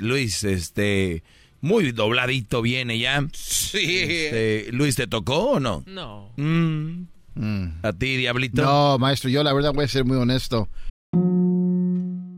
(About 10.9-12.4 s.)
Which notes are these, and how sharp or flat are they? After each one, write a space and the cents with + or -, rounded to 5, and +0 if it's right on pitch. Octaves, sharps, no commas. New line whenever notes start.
F#3 -45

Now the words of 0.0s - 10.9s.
Luis, este, muy dobladito viene ya. Sí. Este, Luis, ¿te tocó o no? No. Mm. ¿A ti, Diablito? No, maestro, yo la verdad voy a ser muy honesto.